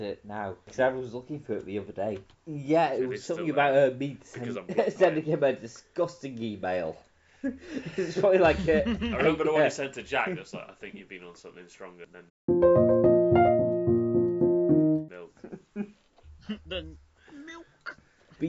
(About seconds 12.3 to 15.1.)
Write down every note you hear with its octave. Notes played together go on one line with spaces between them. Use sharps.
F3
C5
A#2 D#5
C5
F3 D#5
A#2 F5
D#5
F3
A#2
F3
F3
D#3